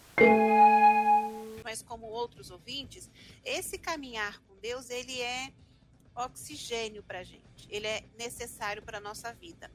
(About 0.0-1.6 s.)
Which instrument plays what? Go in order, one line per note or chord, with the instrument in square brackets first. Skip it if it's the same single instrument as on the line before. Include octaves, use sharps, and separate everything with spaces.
[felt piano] A3 C7 [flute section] G#5